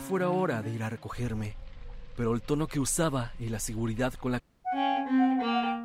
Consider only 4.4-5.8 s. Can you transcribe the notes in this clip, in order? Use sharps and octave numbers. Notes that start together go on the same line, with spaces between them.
F#5
C#4 F5 G5
C4
F#5
G5
F#5
A#3 G5
F#5
G5